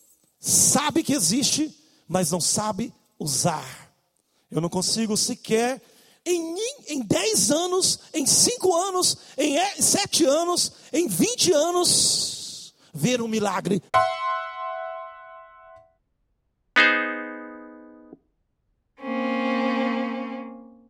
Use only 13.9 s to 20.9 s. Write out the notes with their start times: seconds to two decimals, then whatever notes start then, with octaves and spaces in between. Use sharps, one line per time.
13.94 E5 F#5 C6
16.76 B3 D#4 G#4 C5
19.01 A#3 C4 C#4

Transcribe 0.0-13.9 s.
sabe que existe, mas não sabe usar. Eu não consigo sequer, em, em 10 anos, em 5 anos, em 7 anos, em 20 anos, ver um milagre